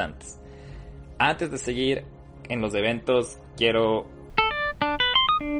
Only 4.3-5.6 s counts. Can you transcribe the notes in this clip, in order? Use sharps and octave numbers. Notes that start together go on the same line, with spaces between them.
A4
D5
D4
B4
C6
D#6
D4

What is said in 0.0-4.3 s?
antes. Antes de seguir en los eventos, quiero